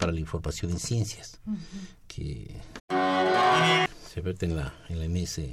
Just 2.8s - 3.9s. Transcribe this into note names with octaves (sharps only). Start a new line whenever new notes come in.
F#2 F#4
G#2 F#4
A#2
B2
D#3
E3